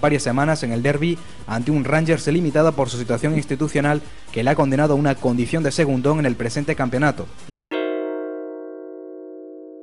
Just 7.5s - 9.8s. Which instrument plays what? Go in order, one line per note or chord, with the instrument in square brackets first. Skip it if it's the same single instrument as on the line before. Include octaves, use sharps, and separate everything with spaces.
[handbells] D#4 F#4 A#4 C5 E5